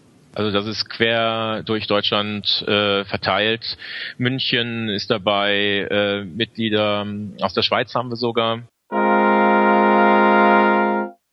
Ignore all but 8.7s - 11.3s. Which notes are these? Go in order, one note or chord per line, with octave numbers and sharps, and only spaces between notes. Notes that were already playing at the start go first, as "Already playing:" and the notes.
G#3 C4 F4 A#4 F5